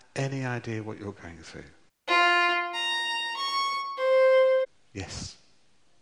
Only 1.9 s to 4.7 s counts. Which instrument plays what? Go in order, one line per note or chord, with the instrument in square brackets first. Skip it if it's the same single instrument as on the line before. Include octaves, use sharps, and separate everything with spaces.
[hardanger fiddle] F4
A#5
C#6
C5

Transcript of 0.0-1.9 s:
any idea what you're going through?